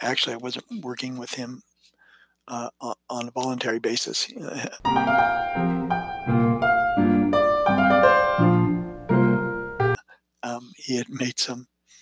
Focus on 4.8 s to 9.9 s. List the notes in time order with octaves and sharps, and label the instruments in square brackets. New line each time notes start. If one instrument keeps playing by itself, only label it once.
[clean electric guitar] C2 C3 A#3 G4 [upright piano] A#5
[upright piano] G5
F5
G5
[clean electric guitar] F3 C4 G4 A#4
[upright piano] G5
[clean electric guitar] C2 A#2 A#3 F4 A#4
[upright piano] F5
[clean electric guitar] G2 G3 A#3 D4 F4
[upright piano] D5
[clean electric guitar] G2 G3 C4 [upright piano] G5
[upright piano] F5
D5
C5
[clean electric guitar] A#2 F3 D4 F4
[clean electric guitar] C3 G3 A#3 F4 C5 [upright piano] A#4
[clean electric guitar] A#2 [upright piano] G4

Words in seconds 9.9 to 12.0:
um, he had made some